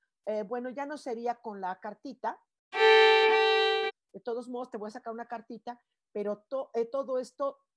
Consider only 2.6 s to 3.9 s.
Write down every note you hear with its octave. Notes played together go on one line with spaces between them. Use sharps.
G4 A4
G4